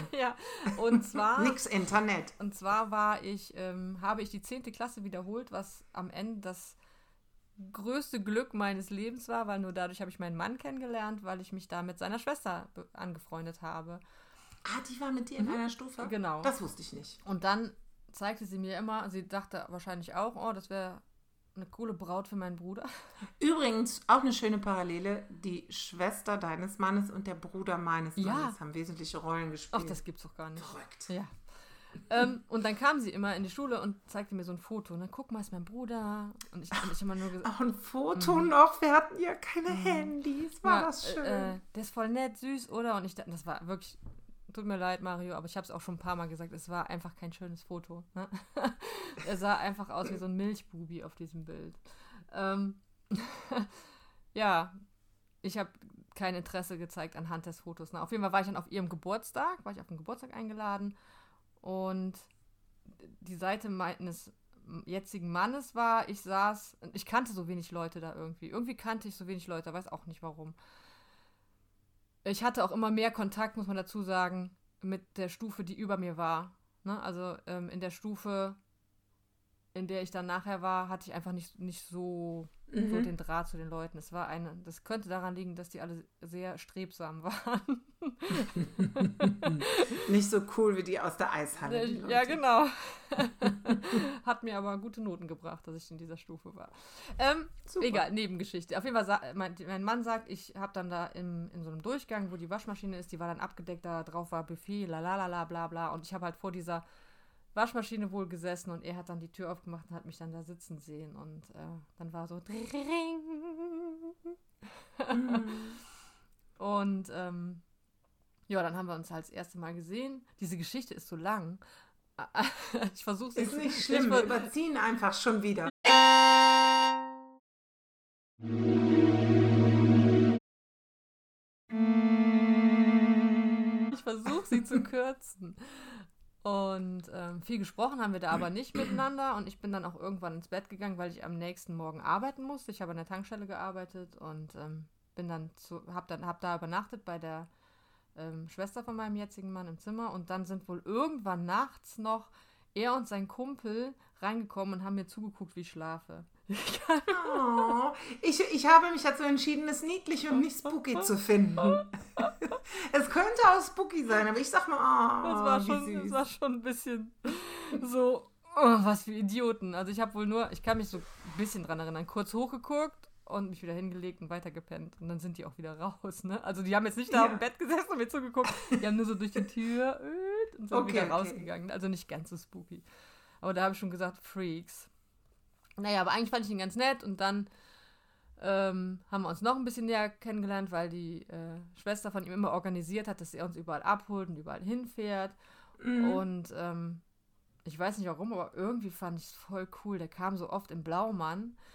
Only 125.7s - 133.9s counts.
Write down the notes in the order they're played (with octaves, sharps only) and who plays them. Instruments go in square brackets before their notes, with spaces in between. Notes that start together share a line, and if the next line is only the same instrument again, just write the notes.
[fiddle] C4 A#5
[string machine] A2 A#3 D#4 E4 F#4
[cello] A3 A#3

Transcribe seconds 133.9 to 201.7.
Ich versuche sie zu kürzen. Und ähm, viel gesprochen haben wir da aber nicht miteinander. Und ich bin dann auch irgendwann ins Bett gegangen, weil ich am nächsten Morgen arbeiten musste. Ich habe an der Tankstelle gearbeitet und ähm, bin dann zu, hab dann, hab da übernachtet bei der ähm, Schwester von meinem jetzigen Mann im Zimmer und dann sind wohl irgendwann nachts noch er und sein Kumpel reingekommen und haben mir zugeguckt, wie ich schlafe. oh, ich, ich habe mich dazu entschieden, es niedlich und nicht spooky zu finden. es könnte auch spooky sein, aber ich sag mal, oh, das, war schon, das war schon ein bisschen so, oh, was für Idioten. Also ich habe wohl nur, ich kann mich so ein bisschen dran erinnern, kurz hochgeguckt und mich wieder hingelegt und weitergepennt. Und dann sind die auch wieder raus, ne? Also die haben jetzt nicht da ja. im Bett gesessen und mir zugeguckt. Die haben nur so durch die Tür und sind okay, wieder okay. rausgegangen. Also nicht ganz so spooky. Aber da habe ich schon gesagt, Freaks. Naja, aber eigentlich fand ich ihn ganz nett und dann ähm, haben wir uns noch ein bisschen näher kennengelernt, weil die äh, Schwester von ihm immer organisiert hat, dass er uns überall abholt und überall hinfährt. Mhm. Und ähm, ich weiß nicht warum, aber irgendwie fand ich es voll cool. Der kam so oft im Blaumann,